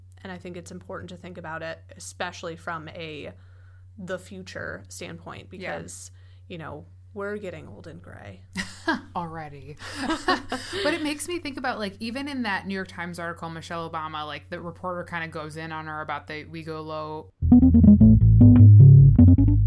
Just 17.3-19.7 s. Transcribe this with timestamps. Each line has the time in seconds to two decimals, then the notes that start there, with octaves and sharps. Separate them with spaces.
17.42 E1
17.52 B3
17.62 E2 C4
17.74 A#3
17.81 E1 A3
17.87 G#3
18.00 A1 A3
18.21 A1
18.41 G#2 B3
18.59 G#2
18.79 C#3
18.99 G#1
19.19 F#2 B3
19.28 C4
19.38 G#1 C#4
19.48 D4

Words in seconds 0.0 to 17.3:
And I think it's important to think about it, especially from a the future standpoint, because, yeah. you know, we're getting old and gray already. but it makes me think about like even in that New York Times article, Michelle Obama, like the reporter kind of goes in on her about the we go low